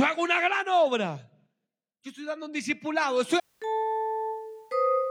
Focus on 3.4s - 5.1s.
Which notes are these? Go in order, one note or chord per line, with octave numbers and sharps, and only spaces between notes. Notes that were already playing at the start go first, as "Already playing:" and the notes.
A4 A5
B4 C5 D#6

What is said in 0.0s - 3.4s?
hago una gran obra. Yo estoy dando un discipulado. Estoy